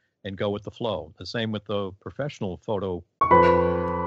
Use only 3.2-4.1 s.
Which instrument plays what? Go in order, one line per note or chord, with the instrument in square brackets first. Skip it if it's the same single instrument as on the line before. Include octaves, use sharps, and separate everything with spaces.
[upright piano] C#6
F2 B4 B5